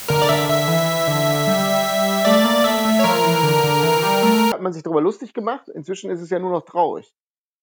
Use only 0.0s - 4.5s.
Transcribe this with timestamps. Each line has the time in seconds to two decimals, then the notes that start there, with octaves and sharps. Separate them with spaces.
0.09 D3 A#4
0.22 D5
0.29 D3 E5
0.49 D3 E5
0.68 E3
1.07 D3
1.47 G3
2.25 A3 D5
2.45 A#3
2.64 A3 E5
2.85 A3
2.99 C#5
3.04 F3 A#4
3.24 E3
3.43 D3
3.63 D3
3.83 E3
4.02 G3
4.23 A3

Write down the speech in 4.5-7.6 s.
hat man sich darüber lustig gemacht, inzwischen ist es ja nur noch traurig.